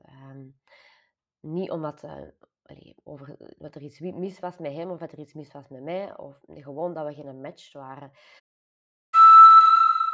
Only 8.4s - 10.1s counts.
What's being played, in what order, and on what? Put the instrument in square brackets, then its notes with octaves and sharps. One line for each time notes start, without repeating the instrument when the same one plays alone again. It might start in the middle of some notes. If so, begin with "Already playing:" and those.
[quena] E6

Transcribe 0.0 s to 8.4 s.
Um, niet omdat uh, over, er iets mis was met hem of dat er iets mis was met mij, of gewoon dat we geen match waren.